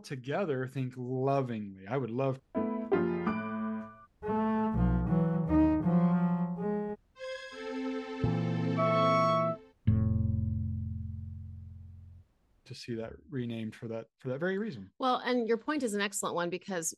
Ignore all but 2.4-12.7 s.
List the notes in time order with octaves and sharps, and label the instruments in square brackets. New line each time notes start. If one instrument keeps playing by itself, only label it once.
[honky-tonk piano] A3 B3 E4
F#1 F3 F4 G4
A2 D6 F#6 D7
[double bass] A3
B1 F3
E3 F#3
D#2 D#4
F3 F#3
G#3
[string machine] C5 G#6
C4 A4
[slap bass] A#2 E3
[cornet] E5 [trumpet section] C#6
[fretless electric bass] F1 A2